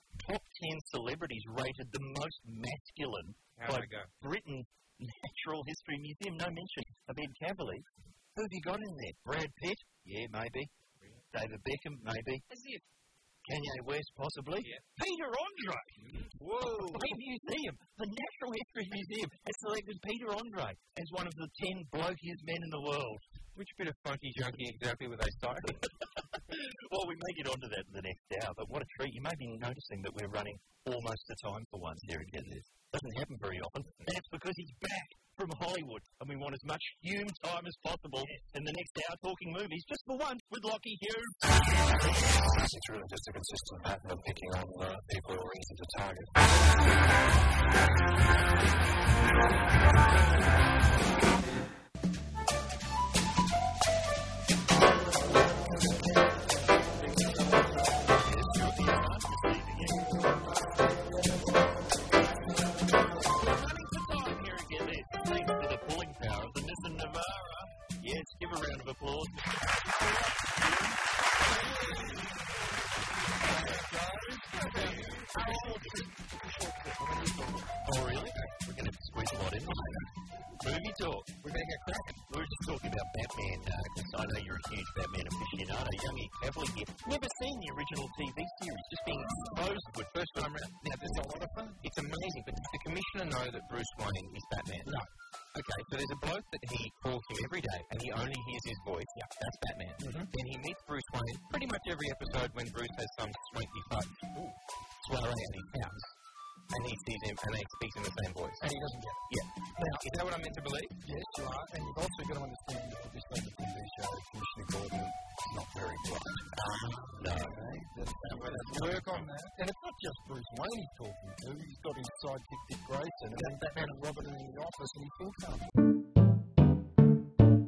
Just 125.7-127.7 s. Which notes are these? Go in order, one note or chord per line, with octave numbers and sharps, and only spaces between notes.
B2 A3 D4
A2 E3 G3
E2 D3 G3 B3
G2 D3 A3
A2 A3 D4